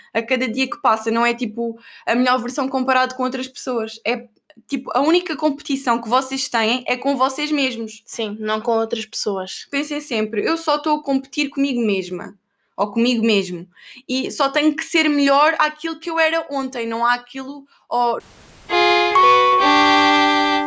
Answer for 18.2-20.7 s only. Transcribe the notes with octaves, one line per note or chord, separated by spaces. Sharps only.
F4 G#4
F#4 B4 C#6
D4 G4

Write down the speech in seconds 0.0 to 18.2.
A cada dia que passa, não é tipo a melhor versão comparado com outras pessoas. É tipo, a única competição que vocês têm é com vocês mesmos. Sim, não com outras pessoas. Pensem sempre, eu só estou a competir comigo mesma ou comigo mesmo e só tenho que ser melhor àquilo que eu era ontem, não há aquilo, ou